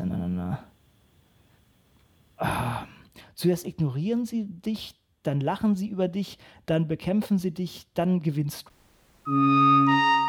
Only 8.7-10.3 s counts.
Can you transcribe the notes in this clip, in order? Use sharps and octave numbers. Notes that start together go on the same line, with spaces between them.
C#3 D#6
A#5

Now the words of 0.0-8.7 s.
Na, na, na. Ah. Zuerst ignorieren sie dich, dann lachen sie über dich, dann bekämpfen sie dich, dann gewinnst